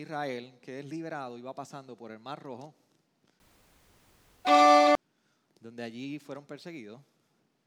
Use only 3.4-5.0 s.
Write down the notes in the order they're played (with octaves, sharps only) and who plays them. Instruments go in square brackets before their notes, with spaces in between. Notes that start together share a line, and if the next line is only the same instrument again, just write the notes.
[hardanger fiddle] D4 [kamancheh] F#5 D6